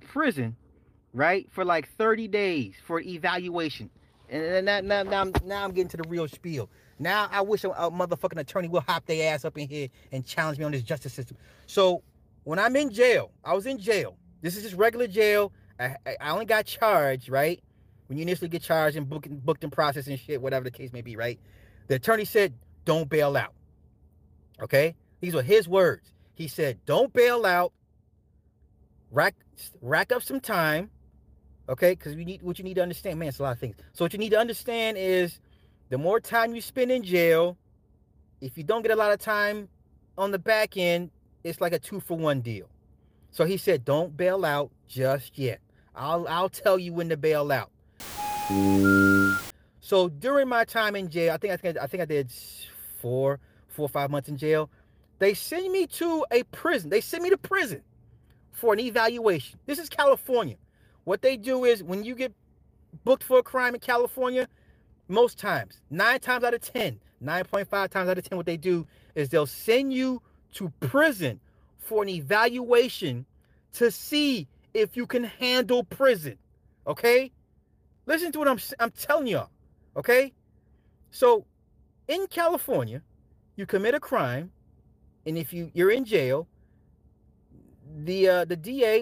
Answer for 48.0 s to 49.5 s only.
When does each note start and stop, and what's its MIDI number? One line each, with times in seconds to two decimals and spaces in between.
48.17 48.76 80
48.50 49.30 43
48.84 49.37 89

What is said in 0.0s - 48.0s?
prison, right, for like 30 days for evaluation. And now, now, now, I'm, now I'm getting to the real spiel. Now I wish a, a motherfucking attorney will hop their ass up in here and challenge me on this justice system. So when I'm in jail, I was in jail. This is just regular jail. I, I only got charged, right? When you initially get charged and booked, booked in process and shit, whatever the case may be, right? The attorney said, don't bail out. Okay? These were his words. He said, don't bail out. Rack, rack up some time Okay, because we need what you need to understand, man, it's a lot of things. So what you need to understand is the more time you spend in jail, if you don't get a lot of time on the back end, it's like a two for one deal. So he said, don't bail out just yet. I'll I'll tell you when to bail out.